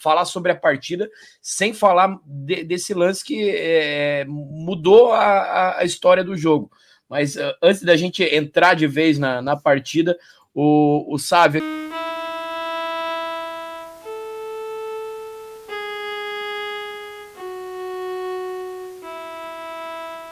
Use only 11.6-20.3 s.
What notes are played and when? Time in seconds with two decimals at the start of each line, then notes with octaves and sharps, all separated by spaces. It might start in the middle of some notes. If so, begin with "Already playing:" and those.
Already playing: D#4
11.92 E4
14.01 A4
15.69 G#4
17.35 F#4
19.03 E4